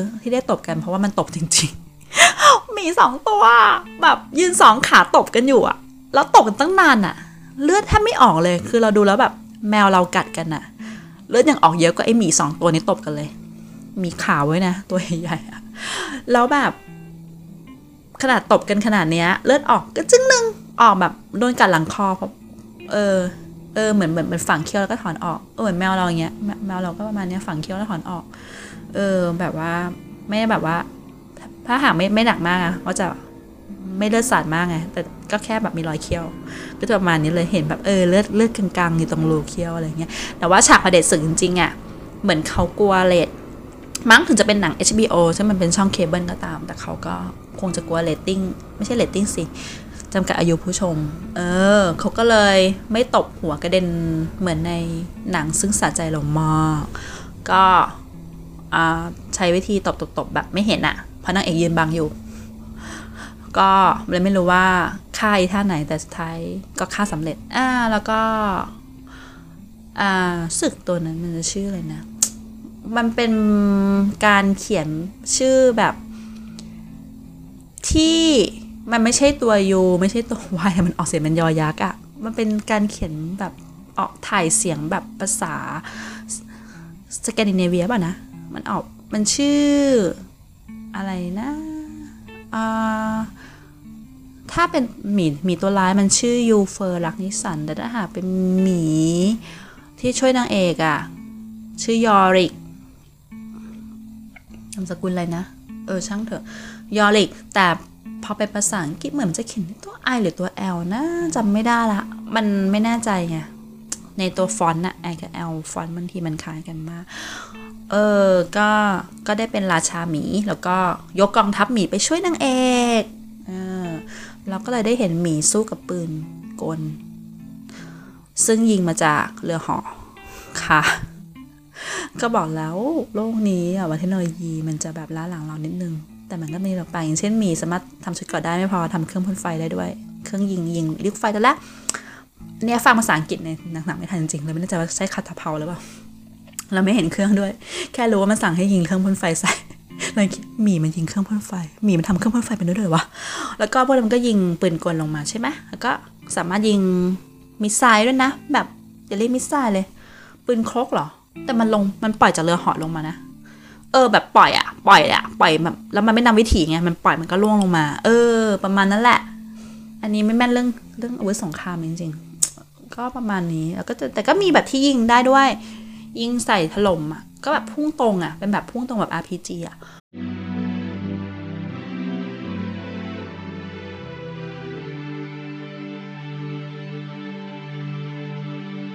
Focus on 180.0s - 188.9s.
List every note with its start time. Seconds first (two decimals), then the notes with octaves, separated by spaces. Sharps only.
180.11 G2 F#3 B3 E4
180.49 A4
180.88 G2 E3 G3 D4
181.64 B2 F#3 C4 E4 G4
182.40 G2 F#3 A3 C4 E4 B4
182.79 A4
183.17 F#2 E3 G3 A4
183.55 B4
183.93 E2 C3 E3 B4
184.31 G4
184.69 D3 G3 D4 A4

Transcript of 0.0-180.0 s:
ที่ได้ตบกันเพราะว่ามันตบจริงๆหมีสองตัวแบบยืนสองขาตบกันอยู่อะแล้วตบกันตั้งนานอะเลือดแทบไม่ออกเลย คือเราดูแล้วแบบแมวเรากัดกันอะเลือดยังออกเยอะกว่าไอหมีสองตัวนี้ตบกันเลยมีขาวไว้นะ ตัวใหญ่ๆแล้วแบบขนาดตบกันขนาดเนี้ย เลือดออกก็จึ้งหนึ่งออกแบบโดนกัดหลังคอเพราะเออเออเหมือนเหมือนเหมือนฝังเคี้ยวแล้วก็ถอนออกเออเหมือนแมวเราอย่างเงี้ยแมวเราก็ประมาณเนี้ยฝังเคี้ยวแล้วถอนออกเออ แบบว่าไม่ได้แบบว่าถ้าหากไม่ไม่หนักมากอะก็จะไม่เลือดสาดมากไงแต่ก็แค่แบบมีรอยเขี้ยวก็จะประมาณนี้เลยเห็นแบบเออเลือดเลือดกลางๆอยู่ตรงรูเขี้ยวอะไรเงี้ยแต่ว่าฉากประเด็จศึกจริงๆอะเหมือนเขากลัวเรต มั้งถึงจะเป็นหนัง HBO ซึ่งมันเป็นช่องเคเบิลก็ตาม แต่เขาก็ คงจะกลัวเรตติ้งไม่ใช่เรตติ้งสิจำกัดอายุผู้ชมเออเขาก็เลยไม่ตบหัวกระเด็นเหมือนในหนังซึ่งสะใจเรามากก็ใช้วิธีตบตบๆแบบไม่เห็นอะเพราะนางเอกยืนบังอยู่ก็เลยไม่รู้ว่าฆ่าอีท่าไหนแต่สุดท้ายก็ฆ่าสำเร็จ อ่าแล้วก็อ่าศึกตัวนั้นมันจะชื่ออะไรนะมันเป็นการเขียนชื่อแบบที่มันไม่ใช่ตัวยูไม่ใช่ตัววายมันออกเสียงเป็นยอยักษ์อะ่ะมันเป็นการเขียนแบบออกถ่ายเสียงแบบภาษาสแกนดิเนเวียป่ะนะมันออกมันชื่ออะไรนะอ่า ถ้าเป็นหมีหมีตัวร้ายมันชื่อ Iofur Raknison แต่ถ้าหากเป็น หมีที่ช่วยนางเอกอะ่ะชื่อยอริกนามสกุลอะไรนะเออช่างเถอะยอริก แต่ พอเป็นภาษาอังกฤษเหมือนจะเขียนตัว I หรือตัว L นะ จำไม่ได้ละมันไม่แน่ใจไง ในตัวฟอนต์อะ I กับ L ฟอนต์บางทีมันคล้ายกันมาก เออ ก็ก็ได้เป็นราชาหมี แล้วก็ยกกองทัพหมีไปช่วยนางเอกเออเราก็เลยได้เห็นหมีสู้กับปืนกลซึ่งยิงมาจากเรือหอค่ะก็บอกแล้วโลกนี้อะว่าเทคโนโลยีมันจะแบบล้าหลังเรานิดนึงแต่มันก็มีเราไปอย่างเช่นหมีสามารถทำชุดเกราะได้ไม่พอทำเครื่องพ่นไฟได้ด้วยเครื่องยิงยิงลูกไฟแต่ละเนี่ยฟังภาษาอังกฤษในหนังๆไม่ทันจริงๆเลยไม่แน่ใจว่าใช้คาถาเพาหรือเปล่าเราไม่เห็นเครื่องด้วยแค่รู้ว่ามันสั่งให้ยิงเครื่องพ่นไฟใส่เลยคิดหมีมันยิงเครื่องพ่นไฟหมีมันทำเครื่องพ่นไฟเป็นด้วยเลยวะแล้วก็พวกมันก็ยิงปืนกลลงมาใช่ไหมแล้วก็สามารถยิงมิสไซล์ด้วยนะ แบบจะเรียกมิสไซล์เลยปืนครกเหรอแต่มันลงมันปล่อยจากเรือเหาะลงมานะเออ แบบปล่อยอะปล่อยอะปล่อยแบบแล้วมันไม่นำวิถีไงมันปล่อยมันก็ล่วงลงมา เออ ประมาณนั้นแหละอันนี้ไม่แม่นเรื่องเรื่องอาวุธสงครามจริงๆ ก็ประมาณนี้แล้วก็จะแต่ก็มีแบบที่ยิงได้ด้วย ยิงใส่ถล่มอะก็แบบพุ่งตรงอะเป็นแบบพุ่งตรงแบบ RPG อะ